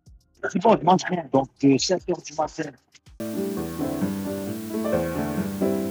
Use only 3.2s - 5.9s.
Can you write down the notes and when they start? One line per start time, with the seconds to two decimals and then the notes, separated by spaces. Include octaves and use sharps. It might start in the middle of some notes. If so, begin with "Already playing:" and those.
Already playing: A2 D5
3.33 G3 D4
3.57 E2
3.79 D3 C4 E4
4.01 G2
4.25 G3 D4
4.47 A2
4.70 A3 E4
4.85 D5
4.92 E2 C5
5.15 D3 A3
5.37 G2
5.61 G3 C4 E4